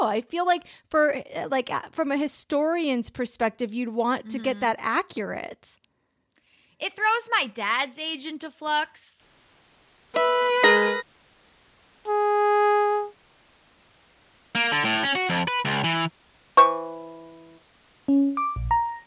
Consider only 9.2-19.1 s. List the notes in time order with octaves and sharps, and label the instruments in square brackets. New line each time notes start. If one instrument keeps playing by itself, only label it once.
[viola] B4 [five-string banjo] E5
[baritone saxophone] G#3 [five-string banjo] G#4 A#4 [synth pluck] A#6
[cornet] G#4
[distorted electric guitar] A#3
D3
A2
C#4
F#4
F2
B4
C#2
E3
[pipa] E3 C5 C#6
[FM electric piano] C#4
D6
A#1
A#5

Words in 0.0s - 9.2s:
I feel like for like from a historian's perspective, you'd want to get mm-hmm. that accurate. It throws my dad's age into flux.